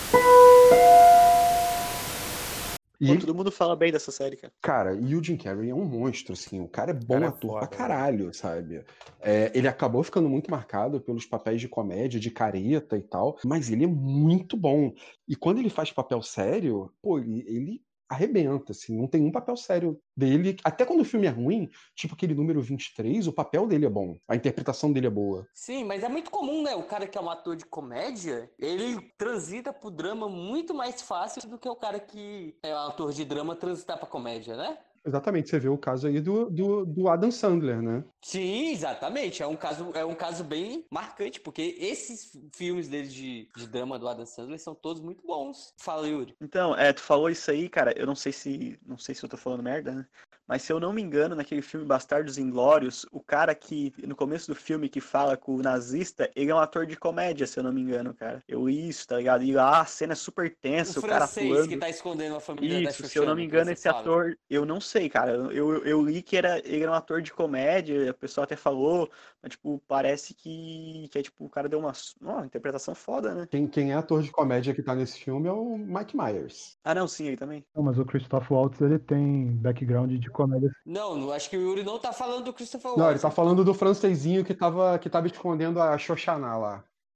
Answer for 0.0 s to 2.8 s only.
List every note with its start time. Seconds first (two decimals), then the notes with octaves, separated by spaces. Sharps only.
0.14 B4
0.71 F5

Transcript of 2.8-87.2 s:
Pô, todo mundo fala bem dessa série, cara. Cara, e o Jim Carrey é um monstro, assim. O cara é bom cara é ator foda, pra né? caralho, sabe? É, ele acabou ficando muito marcado pelos papéis de comédia, de careta e tal, mas ele é muito bom. E quando ele faz papel sério, pô, ele, ele arrebenta, assim. Não tem um papel sério dele. Até quando o filme é ruim, tipo aquele número 23, o papel dele é bom. A interpretação dele é boa. Sim, mas é muito comum, né? O cara que é um ator de comédia, ele transita pro drama muito mais fácil do que o cara que é um ator de drama transitar pra comédia, né? Exatamente, você vê o caso aí do, do, do Adam Sandler, né? Sim, exatamente. É um caso, é um caso bem marcante, porque esses filmes dele de, de drama do Adam Sandler são todos muito bons. Fala, Yuri. Então, é, tu falou isso aí, cara. Eu não sei se. Não sei se eu tô falando merda, né? Mas se eu não me engano, naquele filme Bastardos Inglórios, o cara que, no começo do filme, que fala com o nazista, ele é um ator de comédia, se eu não me engano, cara. Eu li isso, tá ligado? E ah, a cena é super tensa, o o, cara francês pulando. que tá escondendo a família da Isso, se eu não me engano, esse fala. ator, eu não sei, cara. Eu, eu, eu li que era, ele era um ator de comédia, a pessoa até falou, mas, tipo, parece que, que é, tipo, o cara deu uma, uma interpretação foda, né? Quem, quem é ator de comédia que tá nesse filme é o Mike Myers. Ah, não, sim, ele também. Não, mas o Christoph Waltz, ele tem background de comédia. Não, não, acho que o Yuri não tá falando do Christopher Não, ele tá falando do francesinho que tava, que tava escondendo a Xoxana lá.